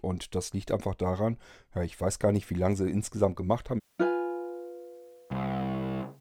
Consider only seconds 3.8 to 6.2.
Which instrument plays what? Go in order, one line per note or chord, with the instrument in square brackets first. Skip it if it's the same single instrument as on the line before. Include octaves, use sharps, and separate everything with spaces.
[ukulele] F4 B4 G#5
[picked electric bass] C2